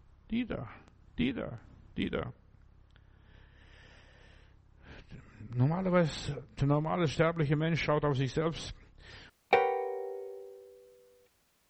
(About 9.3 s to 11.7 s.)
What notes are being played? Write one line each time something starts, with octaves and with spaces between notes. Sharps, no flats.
G4 A#4 B4 C#5 F#5 G5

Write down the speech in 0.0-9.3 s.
Die da, die da, die da. Normalerweise, der normale sterbliche Mensch schaut auf sich selbst